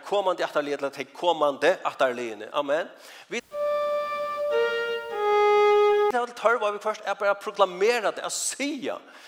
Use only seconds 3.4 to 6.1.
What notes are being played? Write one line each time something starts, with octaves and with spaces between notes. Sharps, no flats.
D5
A#4
G#4